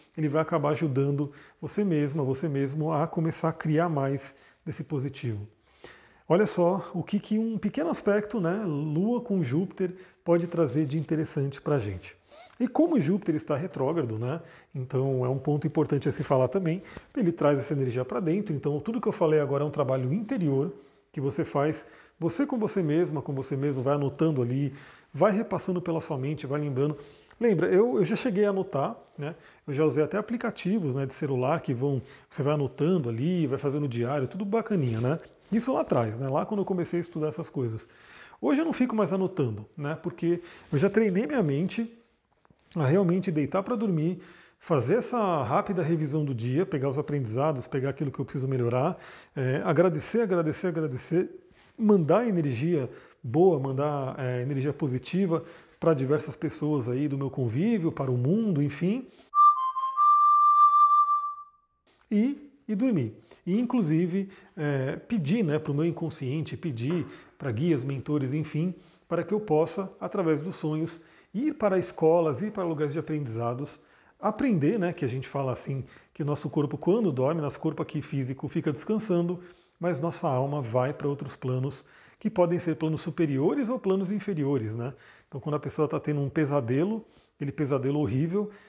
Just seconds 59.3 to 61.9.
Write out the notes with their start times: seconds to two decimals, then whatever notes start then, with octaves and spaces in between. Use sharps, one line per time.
59.34 D6
59.55 C6
59.75 C6
59.96 D6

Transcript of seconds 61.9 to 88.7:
e, e dormir. E inclusive é, pedir né, para o meu inconsciente, pedir para guias, mentores, enfim, para que eu possa, através dos sonhos, ir para escolas, ir para lugares de aprendizados aprender, né, que a gente fala assim, que o nosso corpo quando dorme, nosso corpo aqui físico fica descansando, mas nossa alma vai para outros planos que podem ser planos superiores ou planos inferiores, né? Então quando a pessoa está tendo um pesadelo, aquele pesadelo horrível,